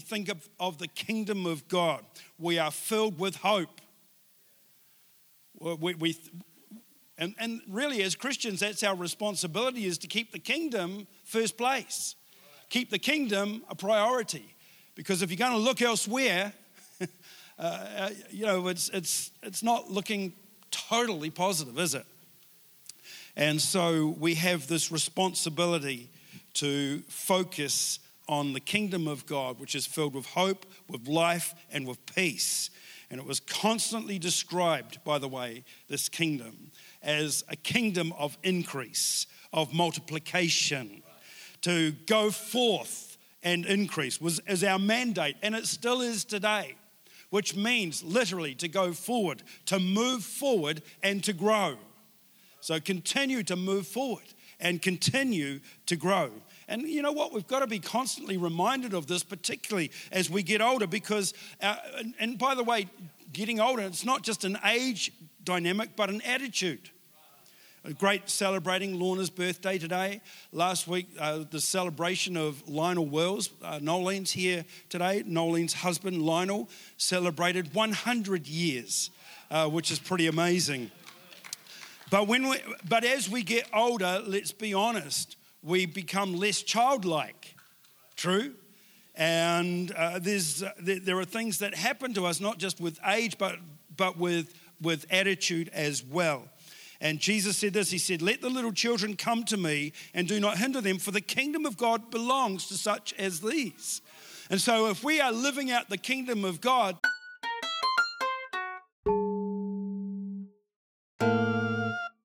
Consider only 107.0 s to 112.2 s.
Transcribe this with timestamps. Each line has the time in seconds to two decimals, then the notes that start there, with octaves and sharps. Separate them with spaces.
107.04 F#6
107.43 A#4
107.63 E5
107.83 C6
107.98 F6
108.21 C5
108.53 F#4
109.06 G3 G#4 A5
111.20 A2 A#3 F5